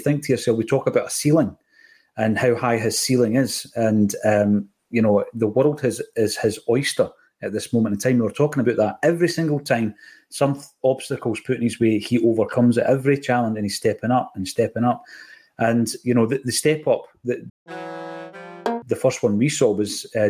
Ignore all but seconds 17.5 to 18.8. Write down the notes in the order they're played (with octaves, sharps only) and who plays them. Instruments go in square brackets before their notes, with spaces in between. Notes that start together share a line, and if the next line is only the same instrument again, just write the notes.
[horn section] E3 F#3
F3 G3
[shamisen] A#3